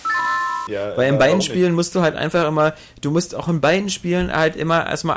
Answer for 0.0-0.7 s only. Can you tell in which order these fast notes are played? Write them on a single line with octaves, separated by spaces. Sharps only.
E6 A6 C6 B5